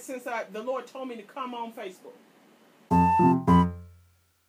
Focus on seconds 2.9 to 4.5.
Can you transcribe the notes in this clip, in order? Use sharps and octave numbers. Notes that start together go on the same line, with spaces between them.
F2 A5
C3 F3
F2 B5